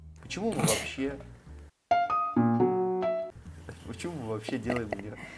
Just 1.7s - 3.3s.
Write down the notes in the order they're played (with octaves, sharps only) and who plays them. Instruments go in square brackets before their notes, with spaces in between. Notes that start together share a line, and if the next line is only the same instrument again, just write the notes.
[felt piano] F5
D#6
A#2
F#3
E5